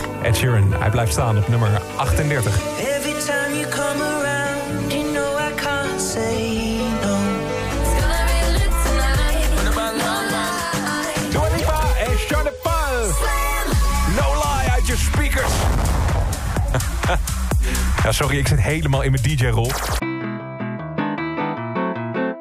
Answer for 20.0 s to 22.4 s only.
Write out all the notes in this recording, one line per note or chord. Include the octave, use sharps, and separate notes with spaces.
C2 E4
B2 G#3
C2
B2 G#3
D#2
D#3 G#3 B3 D4
D#2 E4
D#3 G#3 B3 D4
A#2
F#3 A3 C4
A#2
F#3 A3 C4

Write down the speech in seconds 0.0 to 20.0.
Ed Sheeran, hij blijft staan op nummer 38. Every time you come around, you know I can't say no. Dua Lipa en Sean. No lie uit je speakers. Ja, sorry, ik zit helemaal in mijn DJ-rol.